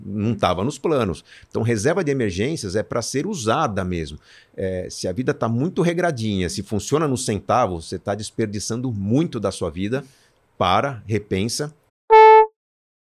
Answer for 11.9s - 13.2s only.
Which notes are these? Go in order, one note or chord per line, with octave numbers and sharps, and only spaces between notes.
A4